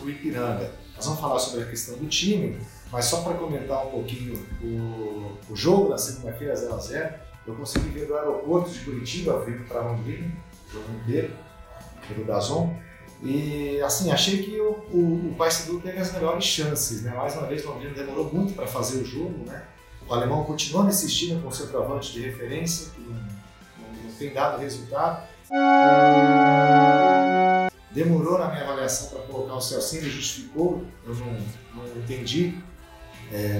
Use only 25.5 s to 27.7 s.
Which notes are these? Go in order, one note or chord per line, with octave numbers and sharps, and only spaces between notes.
C#4 F#5
D3
C#4
D3
C#4
F#3
F#3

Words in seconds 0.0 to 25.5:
o Ipiranga. Nós vamos falar sobre a questão do time, mas só para comentar um pouquinho o, o jogo da segunda-feira 0 a 0 eu consegui ver do aeroporto de Curitiba, vindo para Londrina, o jogo inteiro, pelo Dazon. E assim, achei que o, o, o Paysandu teve as melhores chances, né? Mais uma vez, Londrina demorou muito para fazer o jogo, né? O alemão continua nesse estilo com o centroavante de referência, que não, não- não tem dado resultado.